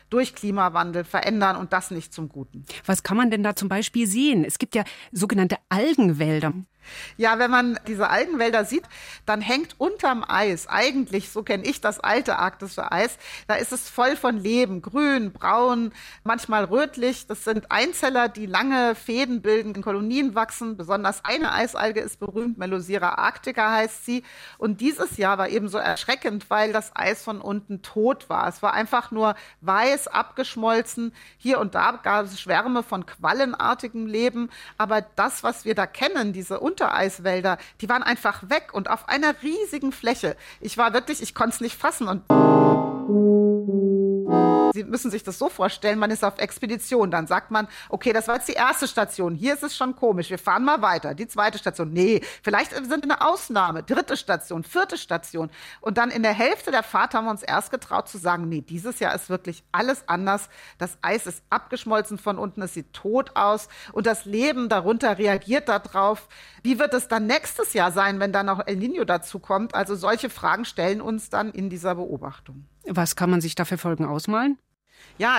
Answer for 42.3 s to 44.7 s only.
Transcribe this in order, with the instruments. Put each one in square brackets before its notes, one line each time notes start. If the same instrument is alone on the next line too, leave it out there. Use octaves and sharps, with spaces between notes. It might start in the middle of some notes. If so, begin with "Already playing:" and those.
Already playing: [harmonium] C3 D#3 G#3 D4 G#4 [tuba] C4
[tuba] G#3
G3
[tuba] F3 [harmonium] B3 D#4 G#4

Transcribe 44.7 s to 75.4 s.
Sie müssen sich das so vorstellen, man ist auf Expedition, dann sagt man, okay, das war jetzt die erste Station, hier ist es schon komisch, wir fahren mal weiter. Die zweite Station, nee, vielleicht sind wir eine Ausnahme, dritte Station, vierte Station. Und dann in der Hälfte der Fahrt haben wir uns erst getraut zu sagen, nee, dieses Jahr ist wirklich alles anders. Das Eis ist abgeschmolzen von unten, es sieht tot aus und das Leben darunter reagiert darauf. Wie wird es dann nächstes Jahr sein, wenn dann noch El Nino dazu kommt. Also solche Fragen stellen uns dann in dieser Beobachtung. Was kann man sich da für Folgen ausmalen? Ja,